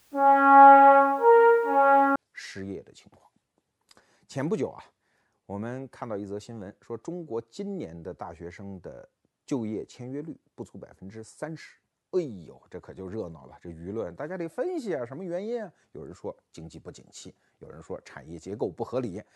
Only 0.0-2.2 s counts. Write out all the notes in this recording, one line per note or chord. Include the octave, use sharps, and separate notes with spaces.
C#4
A#4
C#4